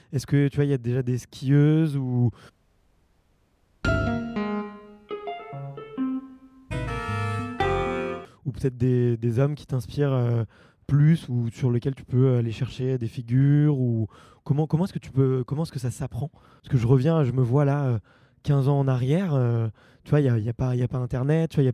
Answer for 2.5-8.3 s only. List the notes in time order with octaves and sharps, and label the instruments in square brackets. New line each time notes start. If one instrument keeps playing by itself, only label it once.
[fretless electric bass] G#1 D2 G#2 [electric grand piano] E5 F6
[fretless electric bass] A#3
[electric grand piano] G#3
[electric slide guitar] G#4
F5
A4
C#3
A4
C4
[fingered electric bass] A1 C3 [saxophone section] D#4 E4 B4
[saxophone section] A#3 A4 A#4
[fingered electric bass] G#2
B3
[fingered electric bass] F#1 [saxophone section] F2 F3 [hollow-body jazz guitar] G4
[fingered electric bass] B3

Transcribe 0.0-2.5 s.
Est-ce que tu vois, il y a déjà des skieuses ou,